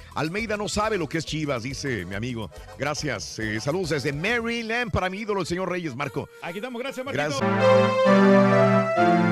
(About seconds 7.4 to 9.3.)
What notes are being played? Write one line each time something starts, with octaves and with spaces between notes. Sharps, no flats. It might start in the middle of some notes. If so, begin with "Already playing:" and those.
Already playing: A2 G3
C5
B2 G3 D5
E5
A2 F3 F5